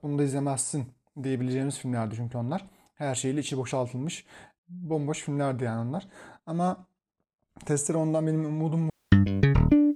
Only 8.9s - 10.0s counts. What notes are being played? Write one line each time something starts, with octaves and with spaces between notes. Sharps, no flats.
G2
G2
C#3
D#1
D4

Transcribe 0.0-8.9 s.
bunu da izlemezsin diyebileceğimiz filmlerdi çünkü onlar. Her şeyle içi boşaltılmış bomboş filmlerdi yani onlar. Ama Testere ondan benim umudum